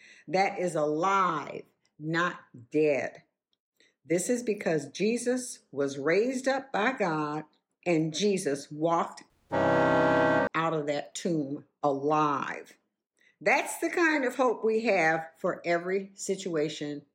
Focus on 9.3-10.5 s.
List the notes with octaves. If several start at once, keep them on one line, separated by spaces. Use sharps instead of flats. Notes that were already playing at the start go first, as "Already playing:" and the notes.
G2 C3 E3 C#4 D#4